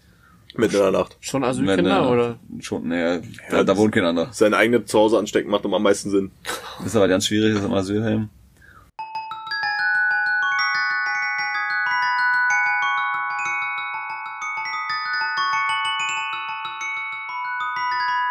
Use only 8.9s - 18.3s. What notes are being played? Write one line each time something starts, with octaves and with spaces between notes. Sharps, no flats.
A5
A5
E6
E6 G#6
G#5 A6
F#6
F#6
G#5
F#6
C#6
C#7
D#6 B6
F#6 A6
F#6 A6
G#5 B6
C#7
G#5 B6
G#5 B6
D#6 G#6
F#6
B5 B6
B5 A6
F#6
F#6
G#5 C#7
G#5
C#6
E6
E6
G#5
D#7
E6 C#7
E6
E6
A5
A5
E6
D#6 C#7
A5
B6
D#6
D#6 A6
F#6
A6
A5
C#6 A6
A5 C#7
A5 F#7
A5 F#7
A5 D#7
E7
A5
E6
A5
E6
E6 C#7
E6
E6
B5
F#6
D#6
B5 B6
B5 A6
G#6
B5